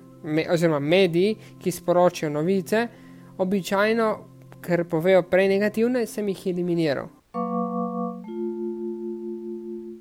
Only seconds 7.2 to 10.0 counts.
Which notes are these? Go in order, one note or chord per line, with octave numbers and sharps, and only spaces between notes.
F#3 A#3 B4 F5 C#6 D6
A3 F4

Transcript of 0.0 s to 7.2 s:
me, oziroma mediji, ki sporočajo novice, običajno, ker povejo prej negativne, sem jih eliminiral.